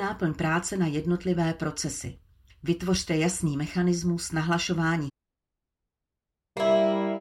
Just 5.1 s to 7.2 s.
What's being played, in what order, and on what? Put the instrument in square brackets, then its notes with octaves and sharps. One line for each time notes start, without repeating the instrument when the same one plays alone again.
[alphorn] G3 [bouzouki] A#3 E4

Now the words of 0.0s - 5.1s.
náplň práce na jednotlivé procesy. Vytvořte jasný mechanismus nahlašování